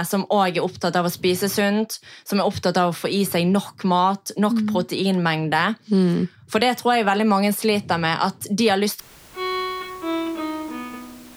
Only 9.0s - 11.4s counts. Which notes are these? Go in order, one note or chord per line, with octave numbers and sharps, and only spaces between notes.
F#4
E4
D#4
B3